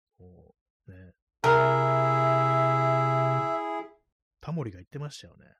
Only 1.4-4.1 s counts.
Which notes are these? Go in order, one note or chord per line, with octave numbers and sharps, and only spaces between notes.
C3 E4 G#4 A#4 E5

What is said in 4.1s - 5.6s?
タモリが言ってましたよね。